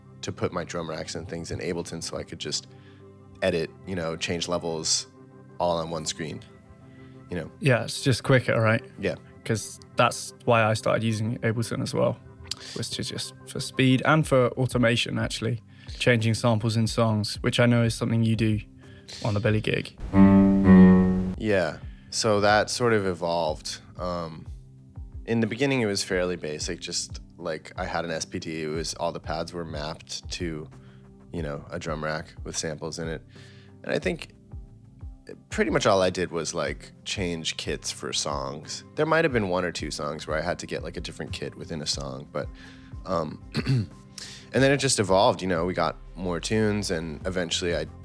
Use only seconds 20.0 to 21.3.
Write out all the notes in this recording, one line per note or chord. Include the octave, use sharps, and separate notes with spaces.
G2
F#2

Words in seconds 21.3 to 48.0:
Yeah. So that sort of evolved. Um, in the beginning, it was fairly basic. Just like I had an SPD. it was all the pads were mapped to, you know, a drum rack with samples in it. And I think pretty much all I did was like change kits for songs. There might have been one or two songs where I had to get like a different kit within a song, but um, and then it just evolved. You know, we got more tunes, and eventually I